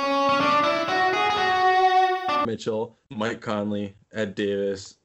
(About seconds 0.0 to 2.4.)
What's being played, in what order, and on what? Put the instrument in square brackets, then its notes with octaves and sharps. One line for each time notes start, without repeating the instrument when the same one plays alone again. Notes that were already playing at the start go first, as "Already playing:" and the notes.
Already playing: [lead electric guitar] C#4
C#4
D4
E4
F#4
G#4
G#4
F#4
D4